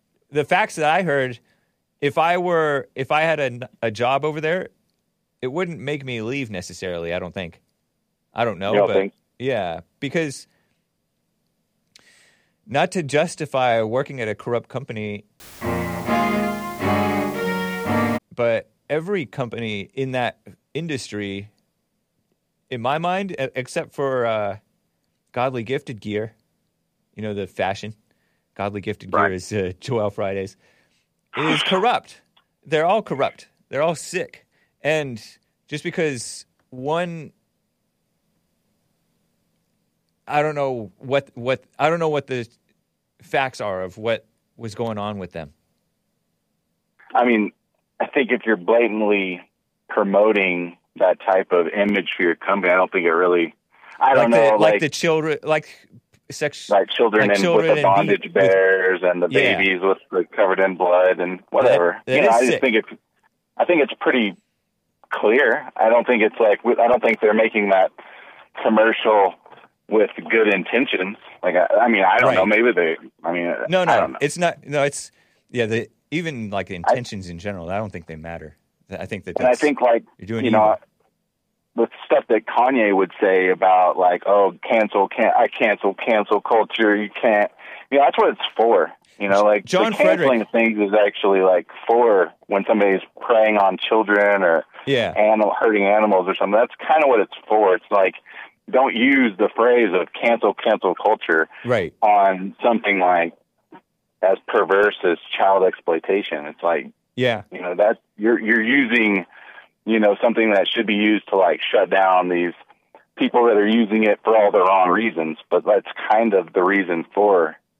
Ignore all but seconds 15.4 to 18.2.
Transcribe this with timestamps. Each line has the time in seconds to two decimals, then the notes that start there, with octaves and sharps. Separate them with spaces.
15.60 F2 A#2
16.05 D#2 G#3 F4 G#4 F5
16.39 F4
16.78 G2 D3 G3 G#3 F#4 G#4
17.35 F#3 A#4
17.84 G#2 B2 D3 A#3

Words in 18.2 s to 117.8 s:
but every company in that industry, in my mind, except for uh, Godly Gifted Gear, you know, the fashion, Godly Gifted Gear is uh, Joel Fridays, is corrupt. They're all corrupt. They're all sick. And just because one I don't know what what I don't know what the facts are of what was going on with them. I mean, I think if you're blatantly promoting that type of image for your company, I don't think it really. I don't like know, the, like like the children, like sex, like children like and children with the bondage with- bears and the Yeah. babies with the covered in blood and whatever. that you know, I just sick. think it's. I think it's pretty clear. I don't think it's like I don't think they're making that commercial with good intentions. Like I, I mean, I don't Right. know. Maybe they. I mean, No, I no, don't know. it's not. No, it's yeah. The even like intentions in general, I don't think they matter. I think that And I think like you're doing you know evil. the stuff that Kanye would say about like oh cancel can I cancel cancel culture you can't you know that's what it's for you know like John the canceling things is actually like for when somebody's preying on children or yeah, animal hurting animals or something that's kind of what it's for it's like don't use the phrase of cancel cancel culture right. on something like as perverse as child exploitation. It's like Yeah, you know that you're you're using you know something that should be used to like shut down these people that are using it for all the wrong reasons. But that's kind of the reason for